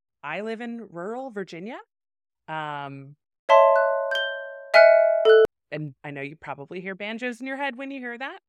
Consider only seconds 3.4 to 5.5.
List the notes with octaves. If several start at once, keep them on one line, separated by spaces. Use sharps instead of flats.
C#5 D#5 E5 A5 C6
F#6
G6 G7
D#5 E5 G#5 F6 F#6 C#7
A4 F#6